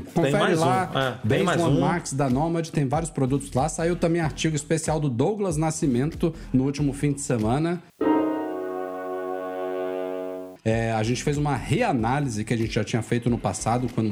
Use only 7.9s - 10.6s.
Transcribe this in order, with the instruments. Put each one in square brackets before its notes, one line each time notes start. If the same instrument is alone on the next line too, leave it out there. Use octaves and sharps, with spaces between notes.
[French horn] F#2 [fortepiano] D#4 C5 A#5 [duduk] F#4 [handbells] A4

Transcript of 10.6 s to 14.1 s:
É, a gente fez uma reanálise que a gente já tinha feito no passado, quando